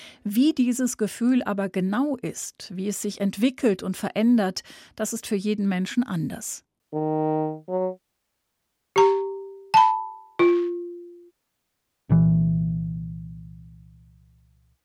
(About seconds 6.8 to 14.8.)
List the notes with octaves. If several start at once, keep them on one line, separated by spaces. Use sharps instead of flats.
D#3
F#3
G4 A#5
A5 B5
F4
C2 A#2 E3